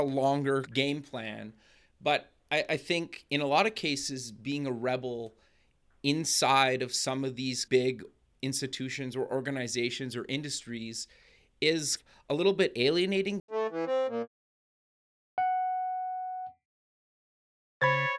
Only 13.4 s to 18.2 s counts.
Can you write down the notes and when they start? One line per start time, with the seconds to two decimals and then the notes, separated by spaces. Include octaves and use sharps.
13.51 A3
13.71 E3
13.86 C4
14.08 A#2
15.38 F#5
17.82 C#3 C5 C#5 B5 G#6 A6